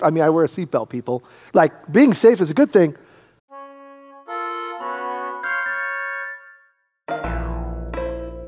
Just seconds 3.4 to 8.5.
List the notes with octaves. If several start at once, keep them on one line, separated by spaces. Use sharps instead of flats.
C#4
F4 A4 A#4
B3 C#4 F#4 B5
C#5 F5 C6 F6 G6
C#5 A6
D#3 F5
A#1 E3
E4 C5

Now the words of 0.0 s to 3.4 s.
I mean, I wear a seatbelt, people. Like, being safe is a good thing.